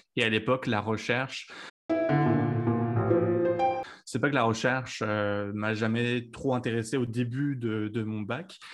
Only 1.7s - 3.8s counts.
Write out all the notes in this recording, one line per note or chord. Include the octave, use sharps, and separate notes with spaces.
E4
D3
A#2
A#2
A1
F3
C5
G5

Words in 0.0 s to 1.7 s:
Et à l'époque, la recherche,